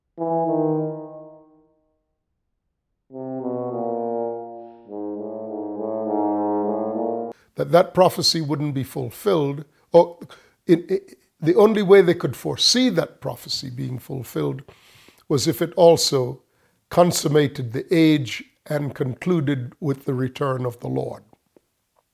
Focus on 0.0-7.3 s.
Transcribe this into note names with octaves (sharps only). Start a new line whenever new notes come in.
E3
D#3
C3
B2
A#2
G#2
A2
G#2
A2
G#2
A2
A#2